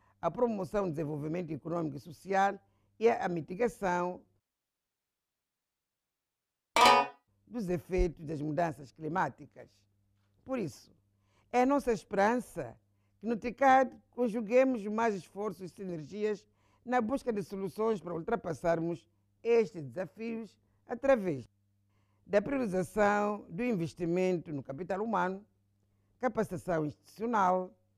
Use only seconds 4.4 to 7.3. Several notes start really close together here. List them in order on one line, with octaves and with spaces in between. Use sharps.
A#3 B3 C#3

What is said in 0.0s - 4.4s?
à promoção do desenvolvimento econômico e social e à mitigação